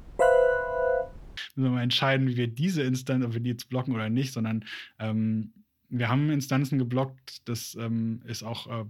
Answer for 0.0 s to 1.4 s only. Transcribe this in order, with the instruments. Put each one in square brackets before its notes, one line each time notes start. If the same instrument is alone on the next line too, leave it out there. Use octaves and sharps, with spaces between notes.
[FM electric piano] B4 C5 E5 F5 B5 F#6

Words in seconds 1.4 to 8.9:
wir mal entscheiden, wie wir diese Instanz, ob wir die jetzt blocken oder nicht, sondern ähm, wir haben Instanzen geblockt, das ähm, ist auch äh,